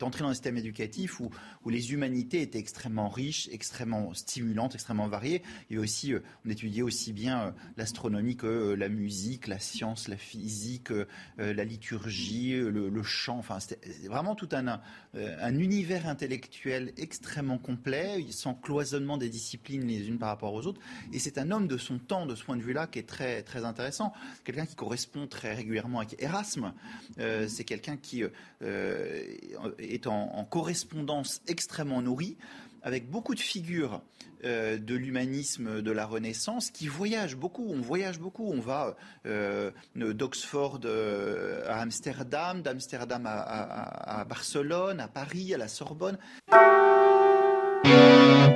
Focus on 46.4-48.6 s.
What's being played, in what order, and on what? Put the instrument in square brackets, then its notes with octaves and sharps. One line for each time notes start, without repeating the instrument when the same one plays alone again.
[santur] A3 F#4 [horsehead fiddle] G4
[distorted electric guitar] C#3 [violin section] B3 D5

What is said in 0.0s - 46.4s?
entré dans un système éducatif où, les humanités étaient extrêmement riches, extrêmement stimulantes, extrêmement variées. Et aussi, on étudiait aussi bien l'astronomie que la musique, la science, la physique, la liturgie le, chant. Enfin, c'était vraiment tout un, un, univers intellectuel extrêmement complet, sans cloisonnement des disciplines les unes par rapport aux autres. Et c'est un homme de son temps, de ce point de vue-là, qui est très, très intéressant. Quelqu'un qui correspond très régulièrement avec Erasme. Euh, c'est quelqu'un qui euh, est en correspondance extrêmement nourrie avec beaucoup de figures euh, de l'humanisme de la Renaissance qui voyagent beaucoup. On voyage beaucoup. On va euh, d'Oxford euh, à Amsterdam, d'Amsterdam à, Barcelone, à Paris, à la Sorbonne.